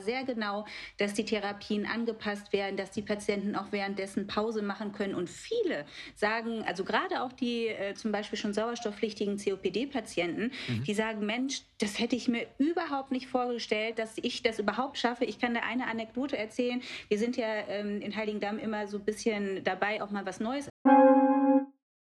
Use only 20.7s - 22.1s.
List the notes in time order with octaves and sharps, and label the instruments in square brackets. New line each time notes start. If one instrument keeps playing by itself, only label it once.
[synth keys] C4 C#4 C5 G#5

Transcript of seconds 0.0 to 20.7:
sehr genau, dass die Therapien angepasst werden, dass die Patienten auch währenddessen Pause machen können. Und viele sagen, also gerade auch die äh, zum Beispiel schon sauerstoffpflichtigen COPD-Patienten, mhm. die sagen, Mensch, das hätte ich mir überhaupt nicht vorgestellt, dass ich das überhaupt schaffe. Ich kann da eine Anekdote erzählen. Wir sind ja ähm, in Heiligendamm immer so ein bisschen dabei, auch mal was Neues